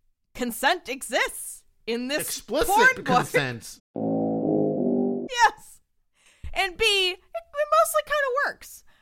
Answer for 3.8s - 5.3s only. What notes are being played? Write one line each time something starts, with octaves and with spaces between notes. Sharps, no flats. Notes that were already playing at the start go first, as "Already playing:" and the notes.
A1
G#1
G1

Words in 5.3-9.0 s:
yes. And B, it, it mostly kind of works.